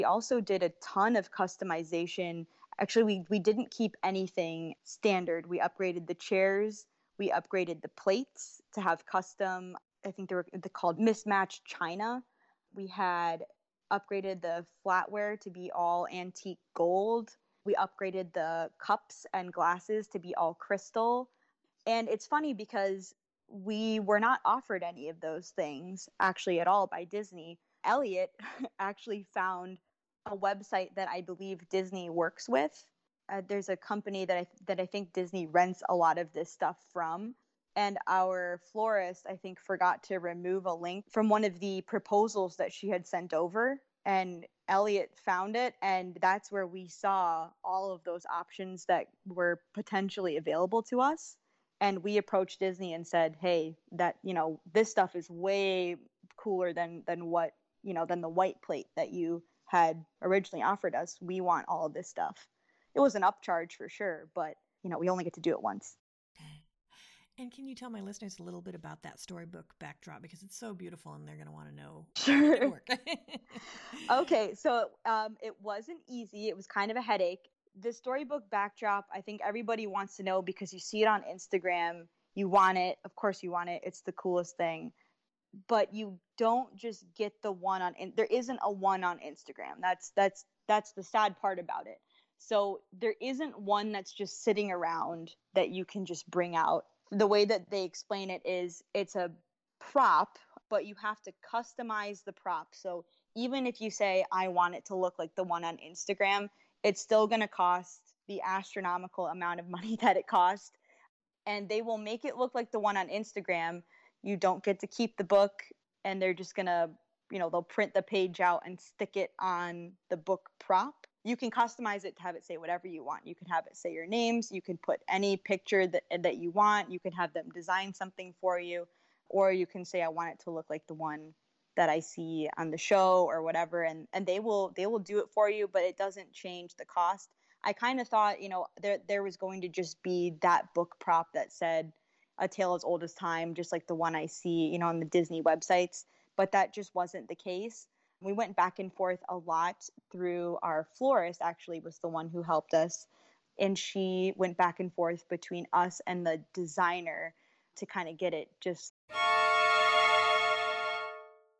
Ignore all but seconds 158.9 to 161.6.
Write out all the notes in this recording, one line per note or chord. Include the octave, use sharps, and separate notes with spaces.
A4 D#5 F5 A5 C#6